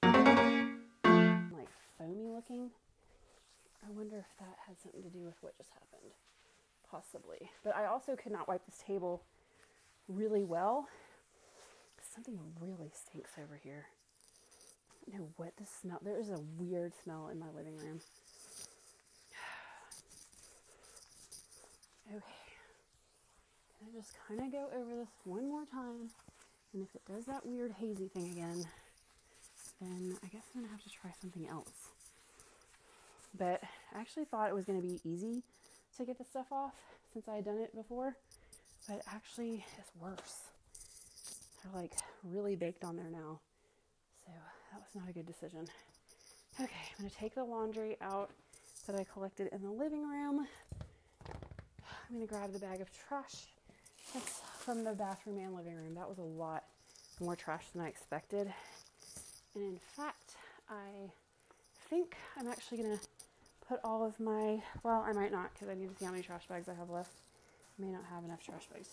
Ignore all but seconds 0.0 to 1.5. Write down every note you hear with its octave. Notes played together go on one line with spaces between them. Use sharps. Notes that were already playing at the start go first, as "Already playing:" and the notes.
F#3 A#3
A3 C4
A#3 C#4
A#3 C#4
F3 A3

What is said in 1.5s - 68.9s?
like foamy looking. I wonder if that had something to do with what just happened. Possibly. But I also could not wipe this table really well. Something really stinks over here. Know what the smell. There is a weird smell in my living room. Okay. Can I just kind of go over this one more time? And if it does that weird hazy thing again, then I guess I'm gonna have to try something else. But I actually thought it was gonna be easy to get the stuff off since I had done it before, but actually it's worse. They're like really baked on there now. So that was not a good decision. Okay, I'm gonna take the laundry out that I collected in the living room. I'm gonna grab the bag of trash from the bathroom and living room. That was a lot more trash than I expected. And in fact, I think I'm actually going to put all of my, well, I might not because I need to see how many trash bags I have left. I may not have enough trash bags